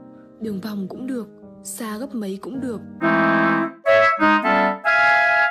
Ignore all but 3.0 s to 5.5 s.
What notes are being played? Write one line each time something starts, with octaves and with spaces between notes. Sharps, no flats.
E3 G#3 A3 C4 D#4 E4
C#5 E5
G#3 D#4
G3 B3 C#4 F4 A4 E5
E5 F5 G#5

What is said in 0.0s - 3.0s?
Đường vòng cũng được, xa gấp mấy cũng được,